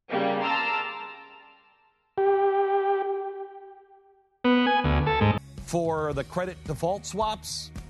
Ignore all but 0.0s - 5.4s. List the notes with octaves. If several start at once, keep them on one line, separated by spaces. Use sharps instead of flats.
C#3 G3 A#3
A5 A#5 C6 D6 E6 F6
G4
B3
G#5
D2
A4
G#2